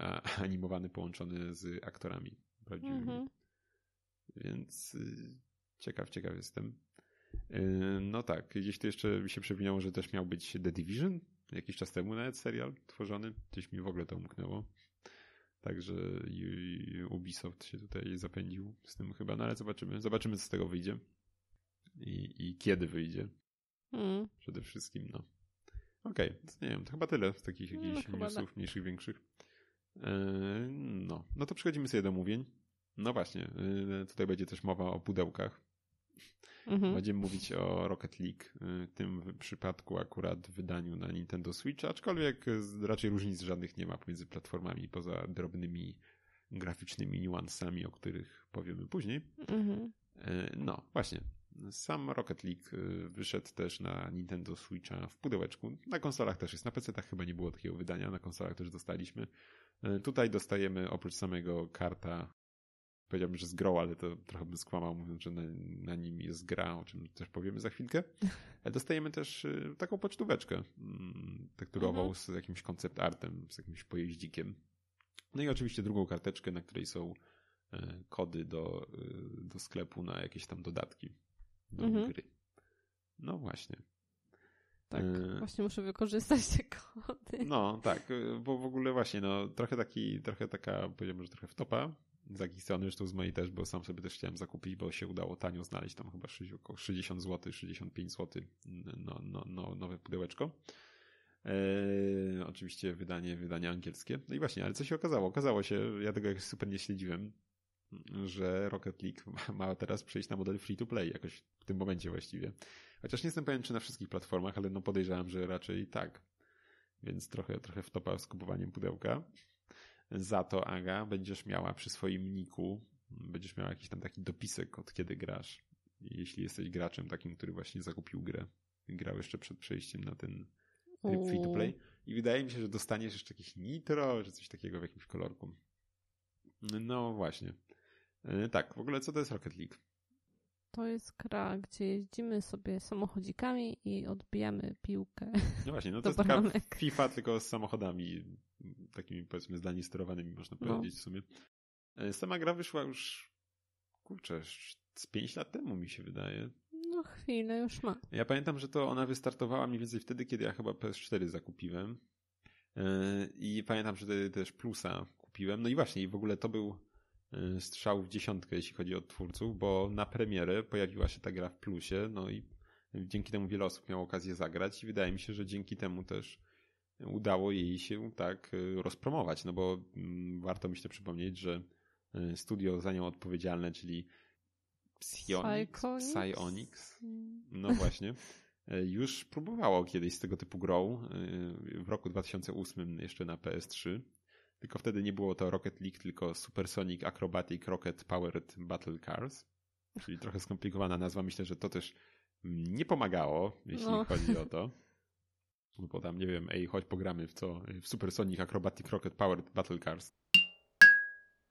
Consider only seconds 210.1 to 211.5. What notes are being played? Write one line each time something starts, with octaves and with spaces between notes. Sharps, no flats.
F7
G#6